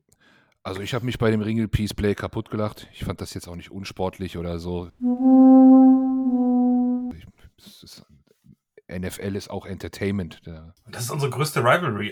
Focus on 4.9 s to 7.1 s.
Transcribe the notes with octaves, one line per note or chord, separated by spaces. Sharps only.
B3
C4
B3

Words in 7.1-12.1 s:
Ich, ist, NFL ist auch Entertainment. Das ist unsere größte Rivalry.